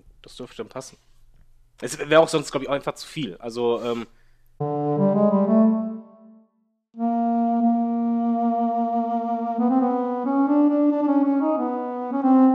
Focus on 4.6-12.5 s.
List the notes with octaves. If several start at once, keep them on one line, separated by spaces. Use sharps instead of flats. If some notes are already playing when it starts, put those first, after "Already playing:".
Already playing: D3
G3
G#3
G3
A3
A#3
A#3
B3
C4
B3
C#4
D4
D4
D4
D4
C#4
C#4
D#4
B3
C#4
C4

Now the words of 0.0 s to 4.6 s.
das dürfte dann passen. Es wäre auch sonst, glaube ich, auch einfach zu viel. Also, ähm,